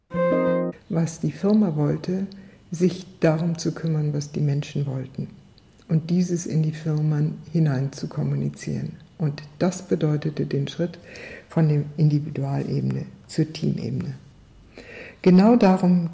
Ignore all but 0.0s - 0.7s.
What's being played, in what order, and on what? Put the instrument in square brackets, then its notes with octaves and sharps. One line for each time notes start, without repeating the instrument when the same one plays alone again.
[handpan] F3 [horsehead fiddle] C5
[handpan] C4 D#4 A#4 D#5
F3